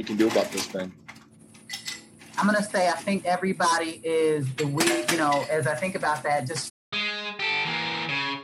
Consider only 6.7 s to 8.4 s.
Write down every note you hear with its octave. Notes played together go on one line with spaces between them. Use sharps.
G#3
G4 A4
E3 A#3
C#3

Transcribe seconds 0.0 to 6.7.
we can do about this thing? I'm gonna say I think everybody is the we you know as I think about that just